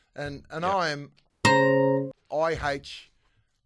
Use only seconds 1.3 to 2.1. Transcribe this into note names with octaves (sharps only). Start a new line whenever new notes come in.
C#3 C5 A#5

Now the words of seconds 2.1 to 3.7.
IH,